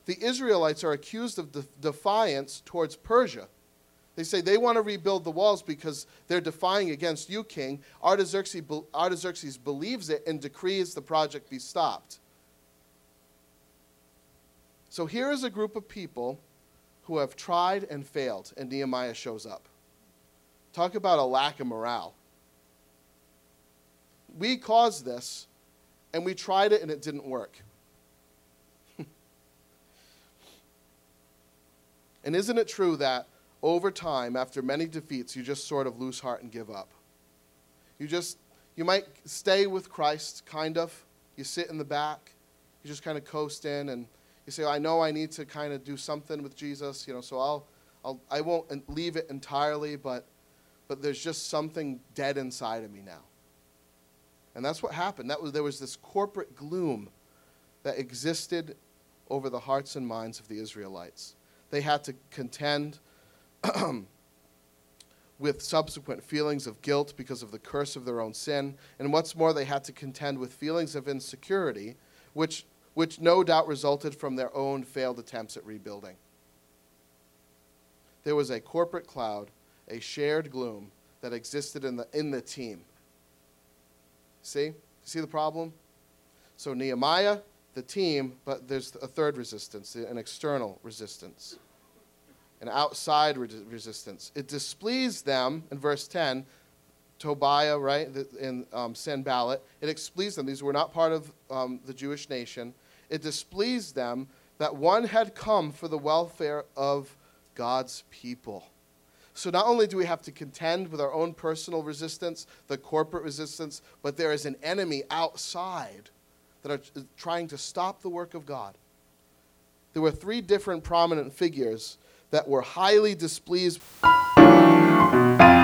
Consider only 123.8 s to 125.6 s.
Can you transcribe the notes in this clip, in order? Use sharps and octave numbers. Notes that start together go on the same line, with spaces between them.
B5 F6
D#3 E3 F#3 A3 D4 F4
C6
B2
F2 F5 C6 A6 D#7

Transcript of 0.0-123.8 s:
the Israelites are accused of de- defiance towards Persia. They say they want to rebuild the walls because they're defying against you, king. Artaxerxes, Artaxerxes believes it and decrees the project be stopped. So here is a group of people who have tried and failed, and Nehemiah shows up. Talk about a lack of morale. We caused this and we tried it and it didn't work. and isn't it true that over time, after many defeats, you just sort of lose heart and give up? You just, you might stay with Christ, kind of. You sit in the back, you just kind of coast in, and you say, I know I need to kind of do something with Jesus, you know, so I'll, I'll, I won't leave it entirely, but, but there's just something dead inside of me now. And that's what happened. That was, there was this corporate gloom that existed over the hearts and minds of the Israelites. They had to contend with subsequent feelings of guilt because of the curse of their own sin. And what's more, they had to contend with feelings of insecurity, which, which no doubt resulted from their own failed attempts at rebuilding. There was a corporate cloud, a shared gloom that existed in the, in the team. See? See the problem? So, Nehemiah, the team, but there's a third resistance, an external resistance an outside resistance. It displeased them, in verse 10, Tobiah, right, in um, Sanballat, it displeased them. These were not part of um, the Jewish nation. It displeased them that one had come for the welfare of God's people. So not only do we have to contend with our own personal resistance, the corporate resistance, but there is an enemy outside that are trying to stop the work of God. There were three different prominent figures that were highly displeased